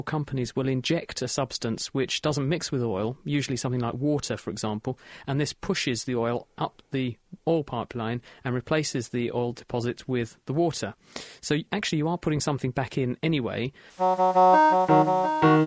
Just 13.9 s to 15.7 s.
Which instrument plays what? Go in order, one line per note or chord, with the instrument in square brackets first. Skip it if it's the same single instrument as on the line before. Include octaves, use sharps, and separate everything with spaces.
[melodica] F#3
F#3
F#3
D#4
F#3
[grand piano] D#3 [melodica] F#3
[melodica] F#3
D#4
[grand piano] D#3 [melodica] F#4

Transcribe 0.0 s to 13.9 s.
companies will inject a substance which doesn't mix with oil, usually something like water, for example, and this pushes the oil up the oil pipeline and replaces the oil deposit with the water. So actually, you are putting something back in anyway,